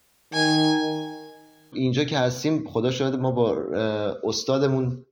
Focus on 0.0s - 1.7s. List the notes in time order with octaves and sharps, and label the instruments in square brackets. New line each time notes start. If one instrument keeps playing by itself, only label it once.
[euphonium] D#3 [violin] G#5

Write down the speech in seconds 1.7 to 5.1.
اینجا که هستیم خدا شاید ما با استادمون